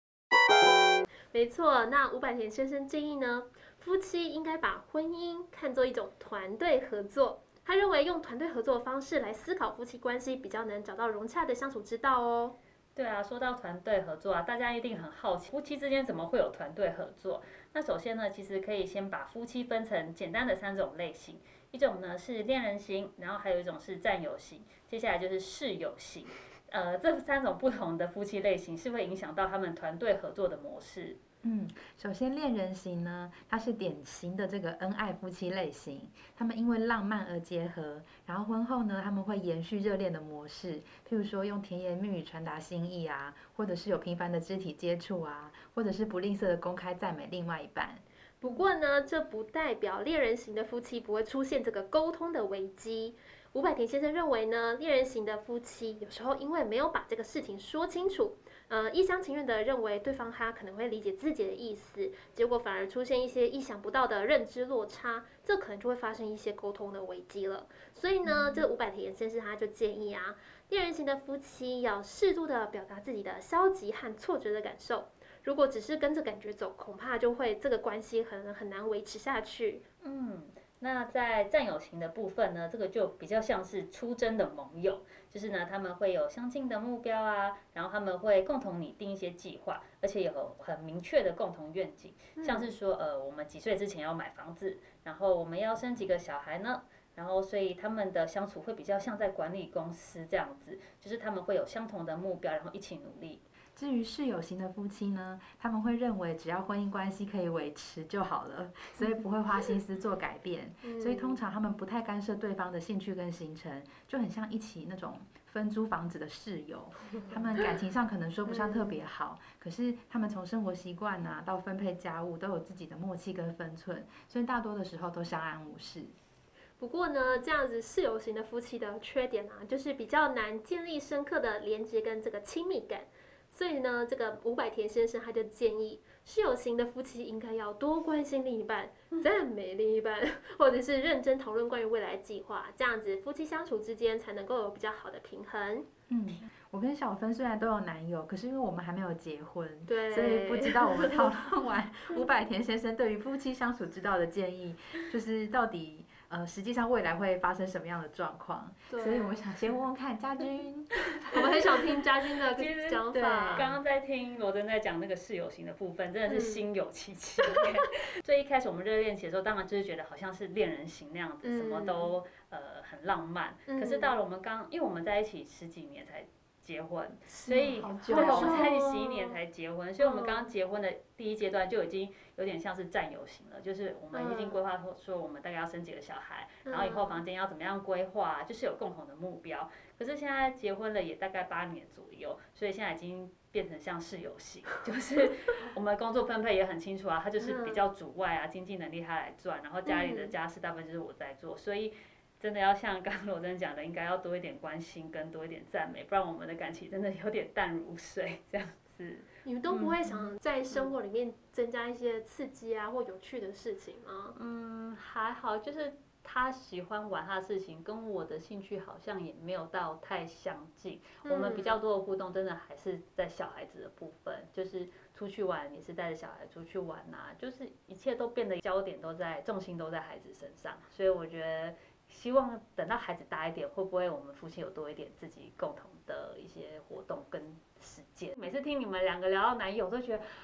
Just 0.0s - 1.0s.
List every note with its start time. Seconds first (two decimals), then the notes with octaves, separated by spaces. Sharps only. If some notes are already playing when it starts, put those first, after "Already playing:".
0.32 B4 C#5 A#5 B5
0.49 G#4 E5 F5 G5
0.62 F#3 B4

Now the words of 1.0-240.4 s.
嗯，没错，那伍百田先生建议呢，夫妻应该把婚姻看作一种团队合作。他认为用团队合作的方式来思考夫妻关系，比较能找到融洽的相处之道哦。对啊，说到团队合作啊，大家一定很好奇，夫妻之间怎么会有团队合作？那首先呢，其实可以先把夫妻分成简单的三种类型，一种呢是恋人型，然后还有一种是战友型，接下来就是室友型。呃，这三种不同的夫妻类型是会影响到他们团队合作的模式。嗯，首先恋人型呢，它是典型的这个恩爱夫妻类型，他们因为浪漫而结合，然后婚后呢，他们会延续热恋的模式，譬如说用甜言蜜语传达心意啊，或者是有频繁的肢体接触啊，或者是不吝啬的公开赞美另外一半。不过呢，这不代表恋人型的夫妻不会出现这个沟通的危机。伍百田先生认为呢，恋人型的夫妻有时候因为没有把这个事情说清楚。呃，一厢情愿的认为对方他可能会理解自己的意思，结果反而出现一些意想不到的认知落差，这可能就会发生一些沟通的危机了。所以呢，这五百田先生他就建议啊，恋人型的夫妻要适度的表达自己的消极和挫折的感受，如果只是跟着感觉走，恐怕就会这个关系很很难维持下去。嗯。那在战友型的部分呢，这个就比较像是出征的盟友，就是呢，他们会有相近的目标啊，然后他们会共同拟定一些计划，而且有很明确的共同愿景，像是说，呃，我们几岁之前要买房子，然后我们要生几个小孩呢？然后，所以他们的相处会比较像在管理公司这样子，就是他们会有相同的目标，然后一起努力。至于室友型的夫妻呢，他们会认为只要婚姻关系可以维持就好了，所以不会花心思做改变。所以通常他们不太干涉对方的兴趣跟行程，就很像一起那种分租房子的室友。他们感情上可能说不上特别好，可是他们从生活习惯啊到分配家务都有自己的默契跟分寸，所以大多的时候都相安无事。不过呢，这样子室友型的夫妻的缺点啊，就是比较难建立深刻的连接跟这个亲密感。所以呢，这个伍百田先生他就建议，室友型的夫妻应该要多关心另一半，赞美另一半，或者是认真讨论关于未来计划，这样子夫妻相处之间才能够有比较好的平衡。嗯，我跟小芬虽然都有男友，可是因为我们还没有结婚，对，所以不知道我们讨论完 五百田先生对于夫妻相处之道的建议，就是到底。呃，实际上未来会发生什么样的状况？对，所以我想先问问看家军，我们很想听家军的讲法。刚刚在听罗真在讲那个室友型的部分，真的是心有戚戚。最、嗯、一开始我们热恋期的时候，当然就是觉得好像是恋人型那样子，嗯、什么都呃很浪漫。嗯、可是到了我们刚，因为我们在一起十几年才。结婚，所以对，我们在一起十一年才结婚，所以我们刚刚结婚的第一阶段就已经有点像是占有型了，就是我们已经规划说我们大概要生几个小孩，然后以后房间要怎么样规划，就是有共同的目标。可是现在结婚了也大概八年左右，所以现在已经变成像室友型， 就是我们工作分配也很清楚啊，他就是比较主外啊，经济能力他来赚，然后家里的家事大部分就是我在做，所以。真的要像刚刚罗真讲的，应该要多一点关心，跟多一点赞美，不然我们的感情真的有点淡如水这样子。你们都不会想在生活里面增加一些刺激啊，或有趣的事情吗？嗯，还好，就是他喜欢玩他的事情，跟我的兴趣好像也没有到太相近。我们比较多的互动，真的还是在小孩子的部分，就是出去玩也是带着小孩出去玩啊，就是一切都变得焦点都在重心都在孩子身上，所以我觉得。希望等到孩子大一点，会不会我们夫妻有多一点自己共同的一些活动跟时间？每次听你们两个聊到男友，都觉得